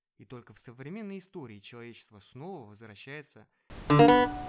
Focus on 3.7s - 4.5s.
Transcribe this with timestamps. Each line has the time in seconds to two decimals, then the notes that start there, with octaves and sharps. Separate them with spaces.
3.90 D3
3.99 A#3
4.08 B3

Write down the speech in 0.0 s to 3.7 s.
и только в современной истории человечество снова возвращается